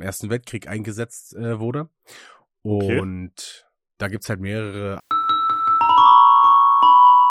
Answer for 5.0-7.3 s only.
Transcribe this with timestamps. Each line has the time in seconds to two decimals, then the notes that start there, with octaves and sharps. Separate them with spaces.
5.11 E6
5.29 E6
5.50 E6
5.67 E6
5.81 A#5
5.89 B5
5.98 C#6
6.06 D6
6.44 C#6
6.83 B5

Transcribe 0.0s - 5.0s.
Ersten Weltkrieg eingesetzt äh, wurde. Okay. Und da gibt's halt mehrere